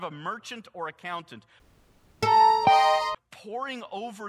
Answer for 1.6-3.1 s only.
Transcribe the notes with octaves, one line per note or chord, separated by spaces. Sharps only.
A4 A#5
D#5 G5 A#5 C6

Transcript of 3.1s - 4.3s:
poring over